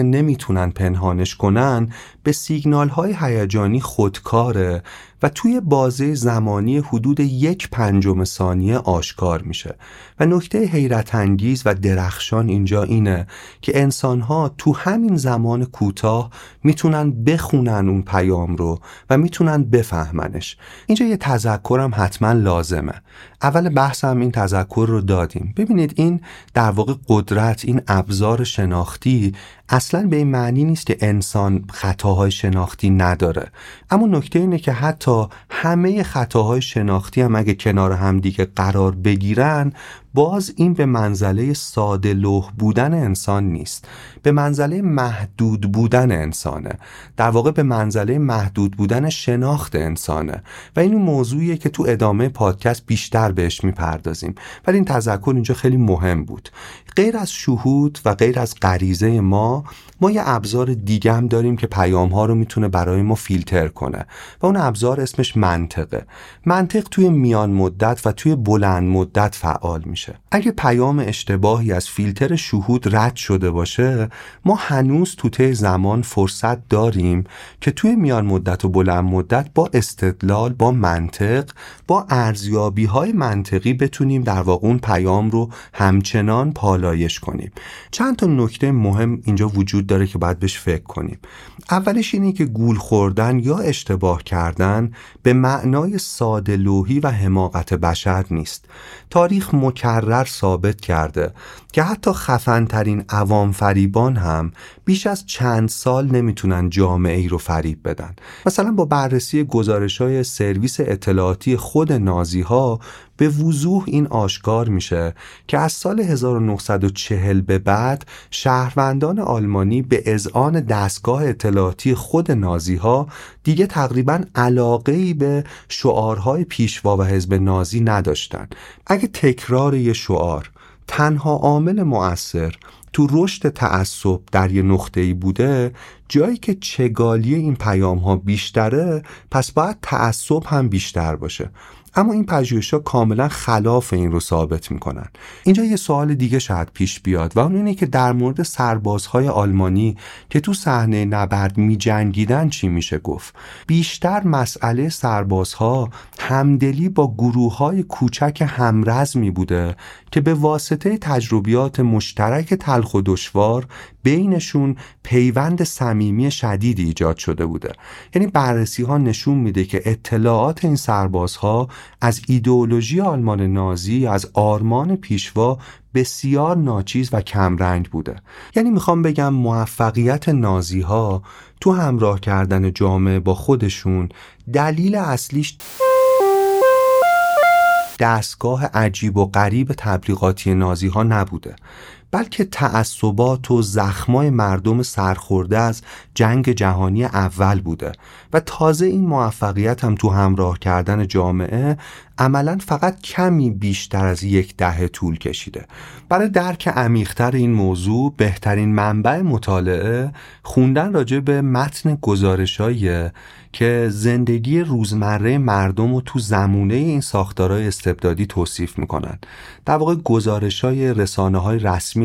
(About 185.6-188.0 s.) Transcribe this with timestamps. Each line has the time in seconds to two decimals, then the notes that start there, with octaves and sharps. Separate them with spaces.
185.80 C5
186.20 G4
186.61 C5
187.02 F5
187.37 D5
187.43 F5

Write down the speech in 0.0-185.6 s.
نمی‌تونن پنهانش کنن به سیگنال های هیجانی خودکاره و توی بازه زمانی حدود یک پنجم ثانیه آشکار میشه. و نکته حیرت انگیز و درخشان اینجا اینه که انسانها تو همین زمان کوتاه می‌تونن بخونن اون پیام رو و می‌تونن بفهمنش. اینجا یه تذکرم حتما لازمه. اول بحثم این تذکر رو دادیم. ببینید این در واقع قدرت این ابزار شناختی اصلا به این معنی نیست که انسان خطاهای شناختی نداره. اما نکته اینه که حتی همه خطاهای شناختی هم اگه کنار هم دیگه قرار بگیرن باز این به منزله ساده لوح بودن انسان نیست. به منزله محدود بودن انسانه. در واقع به منزله محدود بودن شناخت انسانه. و این موضوعیه که تو ادامه پادکست بیشتر بهش می‌پردازیم. ولی این تذکر اینجا خیلی مهم بود. غیر از شهود و غیر از غریزه ما ما یه ابزار دیگه هم داریم که پیام ها رو می‌تونه برای ما فیلتر کنه. و اون ابزار اسمش منطقه. منطق توی میان مدت و توی بلند مدت فعال میشه. اگه پیام اشتباهی از فیلتر شهود رد شده باشه ما هنوز تو طی زمان فرصت داریم که توی میان مدت و بلند مدت با استدلال با منطق با ارزیابی های منطقی بتونیم در واقع اون پیام رو همچنان پالایش کنیم. چند تا نکته مهم اینجا وجود داره که باید بهش فکر کنیم. اولش اینه که گول خوردن یا اشتباه کردن به معنای ساده لوحی و حماقت بشر نیست. تاریخ مکرر ثابت کرده. که حتی خفنترین عوام فریبان هم بیش از چند سال نمی‌تونن جامعه ای رو فریب بدن. مثلا با بررسی گزارش های سرویس اطلاعاتی خود نازی ها به وضوح این آشکار میشه که از سال 1940 به بعد شهروندان آلمانی به اذعان دستگاه اطلاعاتی خود نازی ها دیگه تقریبا علاقه ای به شعارهای پیشوا و حزب نازی نداشتن. اگه تکرار یه شعار تنها عامل مؤثر تو رشد تعصب در یه نقطه ای بوده جایی که چگالی این پیام ها بیشتره پس باید تعصب هم بیشتر باشه. اما این پژوهش‌ها کاملا خلاف این رو ثابت می‌کنن. اینجا یه سوال دیگه شاید پیش بیاد و اون اینه که در مورد سربازهای آلمانی که تو صحنه نبرد میجنگیدن چی میشه گفت؟ بیشتر مسئله سربازها همدلی با گروه های کوچک همرزمی بوده که به واسطه تجربیات مشترک تلخ و دشوار بینشون پیوند صمیمی شدیدی ایجاد شده بوده. یعنی بررسی ها نشون میده که اطلاعات این سربازها از ایدئولوژی آلمان نازی از آرمان پیشوا بسیار ناچیز و کمرنگ بوده. یعنی می‌خوام بگم موفقیت نازی ها تو همراه کردن جامعه با خودشون دلیل اصلیش